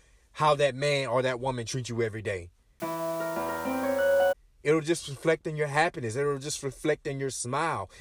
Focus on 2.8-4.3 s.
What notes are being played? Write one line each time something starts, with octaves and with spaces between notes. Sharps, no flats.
E3
A#4
E2
A#4
C4
C#5
F#6
F#5